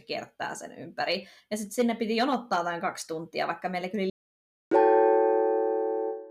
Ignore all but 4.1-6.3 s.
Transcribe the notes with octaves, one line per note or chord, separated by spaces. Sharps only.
E4 F#4 A4 C#5 G5 A5